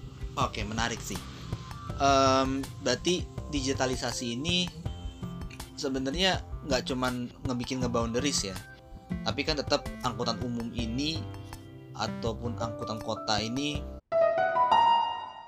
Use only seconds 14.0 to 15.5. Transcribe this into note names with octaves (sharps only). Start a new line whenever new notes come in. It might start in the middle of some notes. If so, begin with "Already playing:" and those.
E5
D#5
F#5
B5
A#5